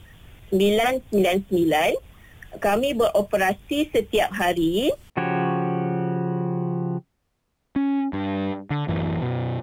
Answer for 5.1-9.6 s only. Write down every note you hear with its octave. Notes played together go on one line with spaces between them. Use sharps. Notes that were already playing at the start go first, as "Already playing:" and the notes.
C#3 F3 F#4 G4 C#5
C#4
G2
D3
A1 F#2 E3
F#2 B2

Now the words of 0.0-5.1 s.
999 kami beroperasi setiap hari